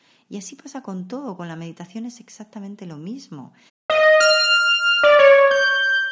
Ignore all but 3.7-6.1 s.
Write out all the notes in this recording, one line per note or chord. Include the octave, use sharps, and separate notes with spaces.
D#5
F6
D5
C#5
G6